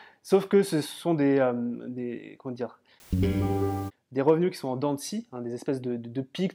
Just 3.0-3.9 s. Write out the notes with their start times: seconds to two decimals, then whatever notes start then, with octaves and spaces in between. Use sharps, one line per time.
3.12 F#2
3.22 G2 G3
3.42 G4
3.61 G4